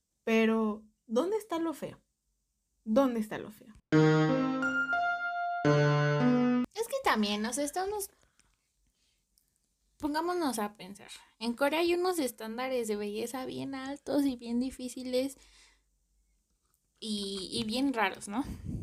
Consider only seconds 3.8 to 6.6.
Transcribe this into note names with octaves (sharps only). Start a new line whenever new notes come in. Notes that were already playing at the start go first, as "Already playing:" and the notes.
D#3
C4
F6
F5
D3
B3